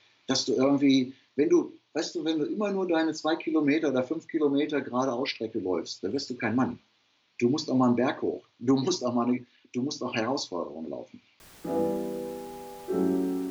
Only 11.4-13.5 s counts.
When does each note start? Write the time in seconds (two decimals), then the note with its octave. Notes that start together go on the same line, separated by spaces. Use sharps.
11.64 E3 G3 B3
12.88 F#3 A3 C#4 E4 G4